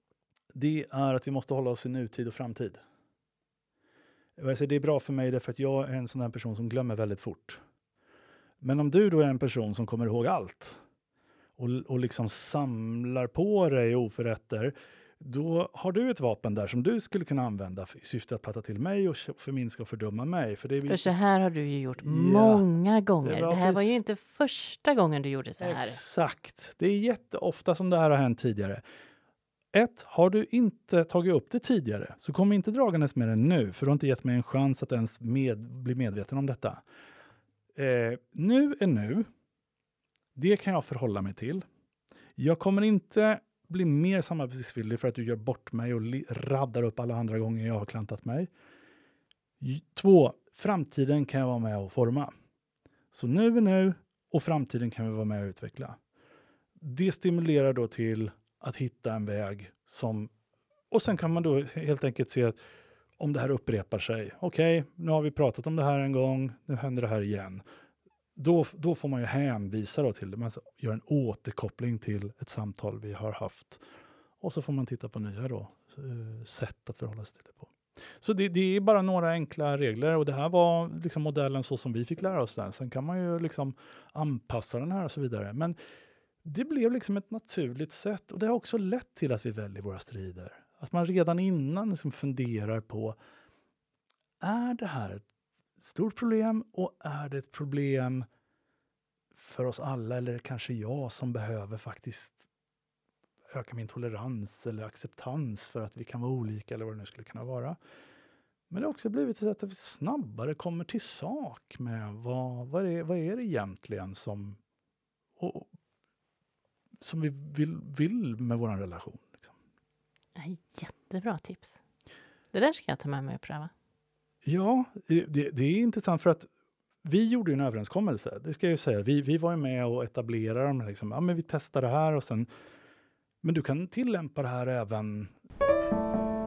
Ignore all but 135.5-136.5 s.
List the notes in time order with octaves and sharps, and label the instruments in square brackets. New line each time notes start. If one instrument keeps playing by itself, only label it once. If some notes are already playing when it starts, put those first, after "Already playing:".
[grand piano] C#5
E4 D5
A3
A3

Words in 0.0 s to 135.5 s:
det är att vi måste hålla oss i nutid och framtid. det är bra för mig därför att jag är en sån här person som glömmer väldigt fort. Men om du då är en person som kommer ihåg allt och, och liksom samlar på dig oförrätter, då har du ett vapen där som du skulle kunna använda i syfte att platta till mig och förminska och fördumma mig. För, det vi... för så här har du ju gjort ja, många gånger. Det, det här var ju inte första gången du gjorde så här. Exakt. Det är jätteofta som det här har hänt tidigare. Ett, har du inte tagit upp det tidigare så kom inte dragandes med det nu, för du har inte gett mig en chans att ens med, bli medveten om detta. Eh, nu är nu. Det kan jag förhålla mig till. Jag kommer inte bli mer samarbetsvillig för att du gör bort mig och raddar upp alla andra gånger jag har klantat mig. Två, framtiden kan jag vara med och forma. Så nu är nu och framtiden kan vi vara med och utveckla. Det stimulerar då till att hitta en väg som... Och sen kan man då helt enkelt se att om det här upprepar sig. Okej, okay, nu har vi pratat om det här en gång, nu händer det här igen. Då, då får man ju hänvisa då till det, man gör en återkoppling till ett samtal vi har haft. Och så får man titta på nya då, eh, sätt att förhålla sig till det på. Så det, det, är bara några enkla regler och det här var liksom modellen så som vi fick lära oss den. Sen kan man ju liksom anpassa den här och så vidare. Men det blev liksom ett naturligt sätt och det har också lett till att vi väljer våra strider. Att man redan innan liksom funderar på, är det här ett stort problem och är det ett problem för oss alla eller kanske jag som behöver faktiskt öka min tolerans eller acceptans för att vi kan vara olika eller vad det nu skulle kunna vara. Men det har också blivit så att vi snabbare kommer till sak med vad, vad, är, vad är det egentligen som, och, som vi vill, vill med vår relation. Liksom. Jättebra tips. Det där ska jag ta med mig och pröva. Ja, det, det är intressant för att vi gjorde en överenskommelse, det ska jag ju säga. Vi, vi var med och etablerade dem. Liksom. Ja, men vi testar det här och sen... Men du kan tillämpa det här även